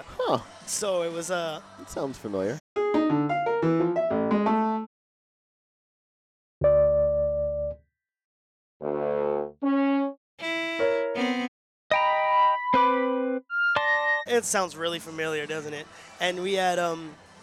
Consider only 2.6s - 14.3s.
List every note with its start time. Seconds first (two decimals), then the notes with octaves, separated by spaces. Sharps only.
2.76 G#4
2.94 D#4
3.10 D3
3.29 F5
3.46 A#4
3.62 E3
3.80 F3
3.96 E5
4.10 A1
4.31 G#3
4.46 A3
6.61 D2 D5
8.82 D2
9.63 C#4
10.40 E4
10.79 A#4 C#5
11.15 B3 C4
11.91 D#5 G5 A#5 B5
12.74 C4 B4 D6
13.49 F6
13.76 D5 A5 C6 A#6